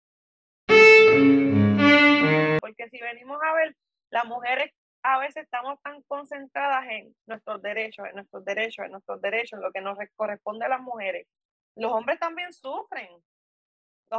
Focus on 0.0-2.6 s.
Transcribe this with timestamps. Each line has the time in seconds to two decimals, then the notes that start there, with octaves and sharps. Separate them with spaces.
0.69 A4
1.12 C#3
1.50 G#2
1.81 D4
2.25 D#3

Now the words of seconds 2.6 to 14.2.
porque si venimos a ver, las mujeres a veces estamos tan concentradas en nuestros derechos, en nuestros derechos, en nuestros derechos, en lo que nos corresponde a las mujeres. Los hombres también sufren. Los